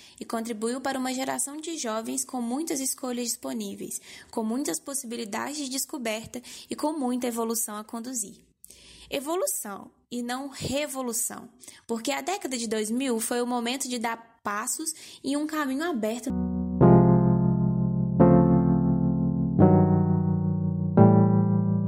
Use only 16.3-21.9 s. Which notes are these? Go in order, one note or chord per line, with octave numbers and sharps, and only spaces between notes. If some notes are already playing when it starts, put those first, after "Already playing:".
Already playing: D#2 F#3 B3
C2 C3 F3 G#3
D2 C#3 F3 A3 C4
G2 D#3 F#3
A2 E3 G3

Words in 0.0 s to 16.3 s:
e contribuiu para uma geração de jovens com muitas escolhas disponíveis, com muitas possibilidades de descoberta e com muita evolução a conduzir. Evolução e não revolução, porque a década de 2000 foi o momento de dar passos em um caminho aberto